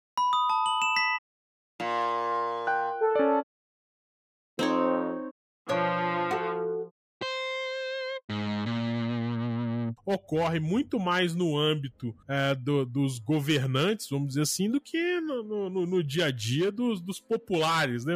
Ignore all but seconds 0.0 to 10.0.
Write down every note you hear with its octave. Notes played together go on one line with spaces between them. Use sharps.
B5
D#6
A5
F#7
E7
B6
A#2
G5 F#6
A4
C#4 D5
F2 C4 D#4 C#5
B2 F3 D4 C#5
F#4 A4
C5
G#2
A#2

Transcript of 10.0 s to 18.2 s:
ocorre muito mais no âmbito é, do, dos governantes, vamos dizer assim, do que no, no, no dia a dia dos, dos, populares, né?